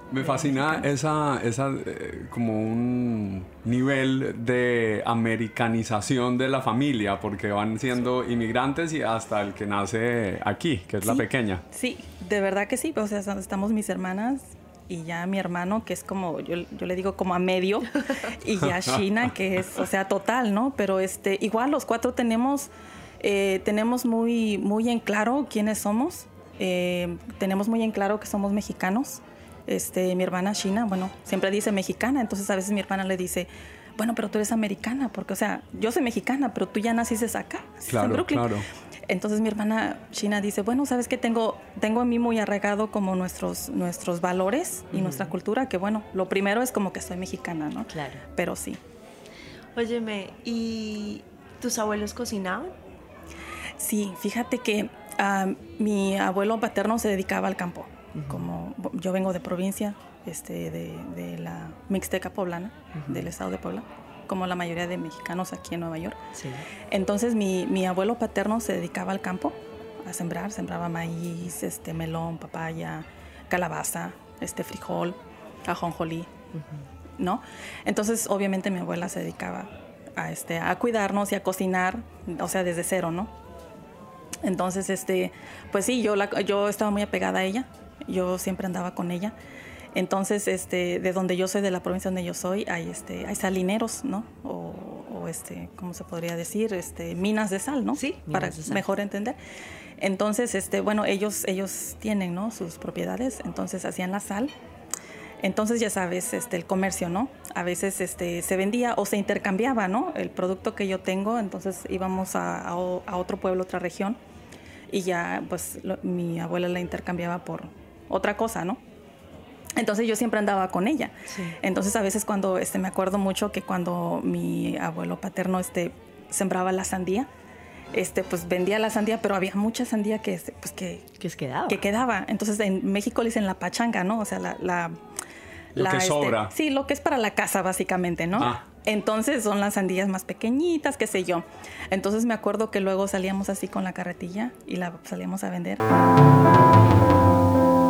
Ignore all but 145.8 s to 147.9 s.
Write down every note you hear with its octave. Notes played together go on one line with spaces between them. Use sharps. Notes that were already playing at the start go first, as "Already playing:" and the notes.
Already playing: A2
F3 C4 E4
A2 D3
F3 C4 E4
B2
A2 F3
G2
C4 E4
G2
F3
C4 E4